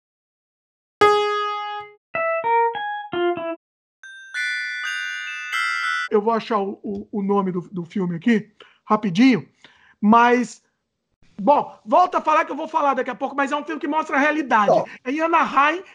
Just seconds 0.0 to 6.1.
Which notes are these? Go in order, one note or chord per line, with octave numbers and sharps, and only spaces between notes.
G#4
E5
A#4
G#5
F4
E4
G6
F#6 A6 B6 C7 D7
D#6 G6 F7
E7
E6 F6 G6 B6 C7 F#7
E6 F#6 B6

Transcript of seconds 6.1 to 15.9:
eu vou achar o, o, o nome do, do filme aqui, rapidinho. Mas Bom, volta a falar que eu vou falar daqui a pouco, mas é um filme que mostra a realidade. É em Anaheim